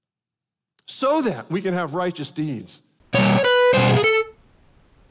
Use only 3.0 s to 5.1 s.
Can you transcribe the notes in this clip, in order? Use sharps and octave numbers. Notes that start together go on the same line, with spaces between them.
B2 G3 C#5
B4
B2 G3 C5
G#4
A4